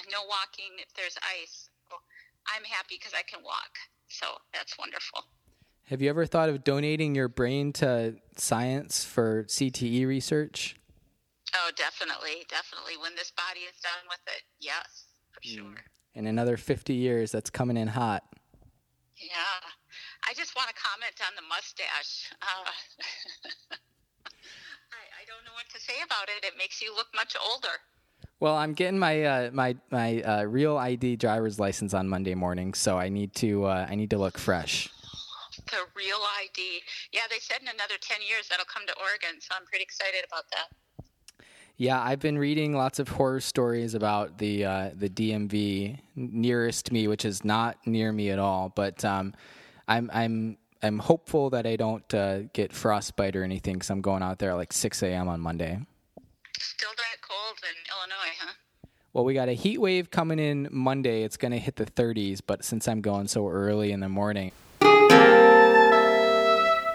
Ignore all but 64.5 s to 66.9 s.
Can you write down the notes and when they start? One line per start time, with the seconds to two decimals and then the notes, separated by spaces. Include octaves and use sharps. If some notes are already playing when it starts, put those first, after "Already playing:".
64.81 G4 G#4
65.10 G3 A#3 C4 A5
65.92 E5